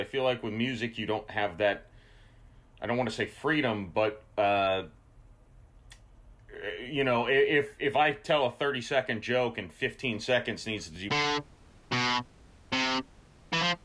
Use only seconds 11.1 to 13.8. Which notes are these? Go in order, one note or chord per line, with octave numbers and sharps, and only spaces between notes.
D3
B2
C3
E3
F3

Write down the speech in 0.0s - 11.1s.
I feel like with music you don't have that i don't want to say freedom but uh you know, if if I tell a 30 second joke and 15 seconds needs to